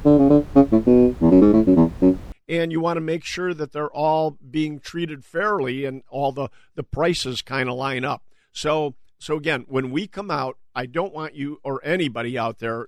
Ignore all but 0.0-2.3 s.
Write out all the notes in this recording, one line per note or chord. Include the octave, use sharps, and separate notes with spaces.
D3
C#3
D3
C#3
A2
B2
E2
F#2
G#2
A2
F#2
E2
F#2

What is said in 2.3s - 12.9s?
and you want to make sure that they're all being treated fairly and all the, the prices kind of line up. So, so again, when we come out, I don't want you or anybody out there,